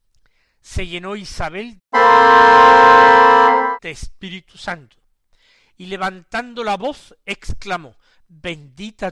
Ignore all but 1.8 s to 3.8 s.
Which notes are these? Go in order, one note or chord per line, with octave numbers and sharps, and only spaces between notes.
A#3 C4 A4 C5 B5 C6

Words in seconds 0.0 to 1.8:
Se llenó Isabel